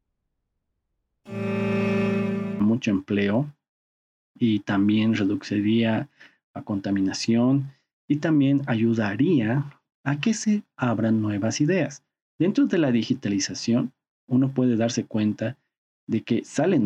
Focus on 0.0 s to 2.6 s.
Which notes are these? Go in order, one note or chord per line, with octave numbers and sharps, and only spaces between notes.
A2 E3 G3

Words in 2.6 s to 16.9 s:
mucho empleo y también reduciría la contaminación y también ayudaría a que se abran nuevas ideas. Dentro de la digitalización, uno puede darse cuenta de que salen